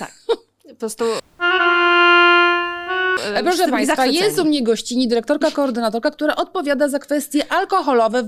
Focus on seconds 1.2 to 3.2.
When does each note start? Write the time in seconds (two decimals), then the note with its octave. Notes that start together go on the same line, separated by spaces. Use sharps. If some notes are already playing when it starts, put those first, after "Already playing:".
1.41 F4
1.51 F#4
1.59 F4
2.88 F#4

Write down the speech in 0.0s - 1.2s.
Tak. Po prostu,